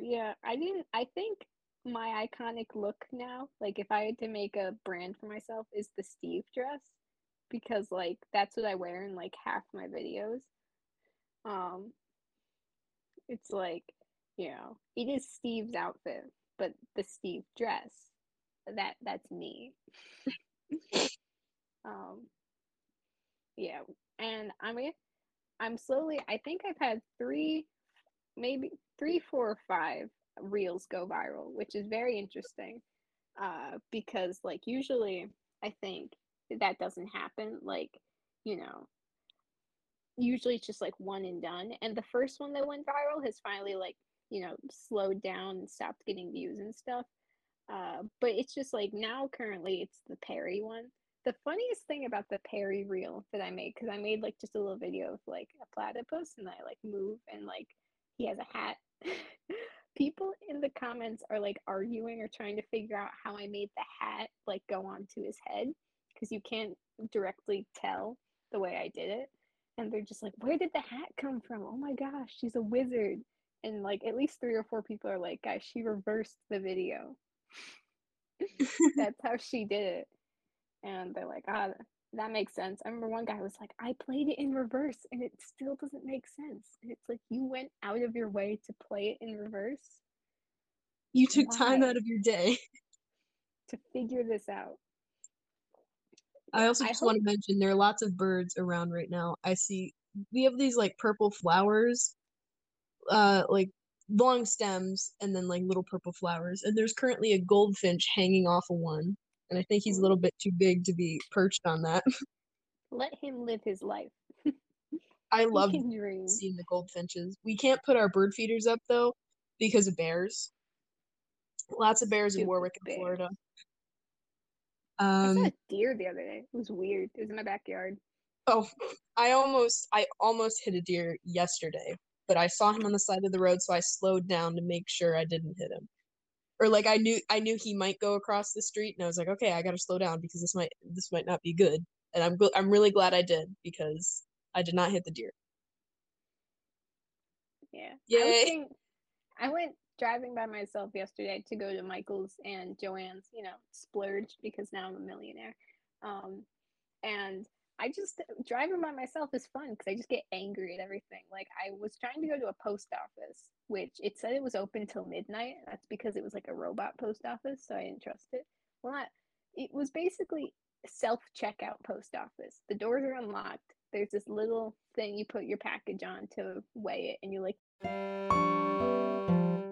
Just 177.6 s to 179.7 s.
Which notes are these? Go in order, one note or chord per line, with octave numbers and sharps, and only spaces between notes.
G3 G4 F5
F3 D4 C#6
B3 C#4 E5
F3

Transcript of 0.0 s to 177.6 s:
Yeah, I didn't. I think my iconic look now, like if I had to make a brand for myself, is the Steve dress because like that's what I wear in like half my videos. Um, it's like you know, it is Steve's outfit, but the Steve dress, that that's me. um, yeah, and I mean, I'm slowly. I think I've had three, maybe three, four, or five reels go viral, which is very interesting. Uh, because like usually I think that doesn't happen. Like, you know, usually it's just like one and done. And the first one that went viral has finally like, you know, slowed down and stopped getting views and stuff. Uh, but it's just like now currently it's the Perry one. The funniest thing about the Perry reel that I made, because I made like just a little video of like a platypus and I like move and like he has a hat people in the comments are like arguing or trying to figure out how I made the hat like go onto his head because you can't directly tell the way I did it. And they're just like, where did the hat come from? Oh my gosh, she's a wizard. And like at least three or four people are like, guys, she reversed the video. That's how she did it. And they're like, ah, that makes sense. I remember one guy was like, I played it in reverse and it still doesn't make sense. And it's like you went out of your way to play it in reverse. You took Why? time out of your day to figure this out. I also just I want to mention there are lots of birds around right now. I see we have these like purple flowers, uh, like long stems and then like little purple flowers. And there's currently a goldfinch hanging off of one and I think he's a little bit too big to be perched on that. Let him live his life. I love seeing the goldfinches. We can't put our bird feeders up though because of bears. Lots of bears Stupid in Warwick in Florida. Um, I saw a deer the other day. It was weird. It was in my backyard. Oh, I almost I almost hit a deer yesterday, but I saw him on the side of the road, so I slowed down to make sure I didn't hit him or like I knew I knew he might go across the street, and I was like, okay, I got to slow down because this might this might not be good. And I'm I'm really glad I did because I did not hit the deer. Yeah. Yay. I, I went driving by myself yesterday to go to Michael's and Joann's. you know, splurge because now I'm a millionaire. Um, and I just driving by myself is fun because I just get angry at everything. Like I was trying to go to a post office, which it said it was open till midnight. That's because it was like a robot post office, so I didn't trust it. Well, not, it was basically a self checkout post office. The doors are unlocked. There's this little thing you put your package on to weigh it, and you like